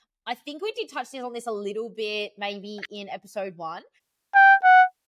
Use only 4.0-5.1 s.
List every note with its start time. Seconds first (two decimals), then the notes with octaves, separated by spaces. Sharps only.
4.35 G5
4.64 F#5